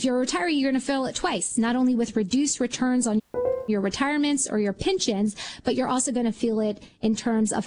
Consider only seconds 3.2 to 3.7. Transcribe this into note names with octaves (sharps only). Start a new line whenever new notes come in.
B4
C5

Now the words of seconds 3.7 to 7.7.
your retirements or your pensions, but you're also going to feel it in terms of